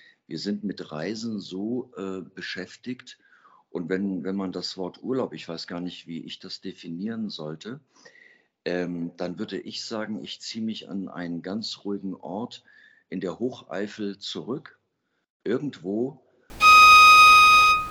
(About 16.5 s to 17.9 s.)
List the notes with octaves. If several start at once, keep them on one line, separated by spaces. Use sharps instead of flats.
D#6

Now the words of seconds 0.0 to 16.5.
wir sind mit Reisen so äh, beschäftigt und wenn, wenn man das Wort Urlaub, ich weiß gar nicht, wie ich das definieren sollte, ähm, dann würde ich sagen, ich ziehe mich an einen ganz ruhigen Ort in der Hocheifel zurück, irgendwo.